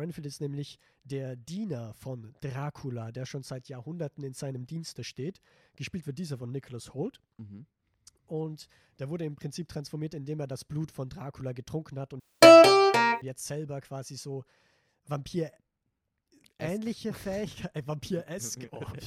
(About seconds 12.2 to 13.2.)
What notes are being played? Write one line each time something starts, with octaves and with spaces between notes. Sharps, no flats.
E4
G4
A#3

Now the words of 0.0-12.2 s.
Renfield ist nämlich der Diener von Dracula, der schon seit Jahrhunderten in seinem Dienste steht. Gespielt wird dieser von Nicholas Holt. Mhm. Und der wurde im Prinzip transformiert, indem er das Blut von Dracula getrunken hat und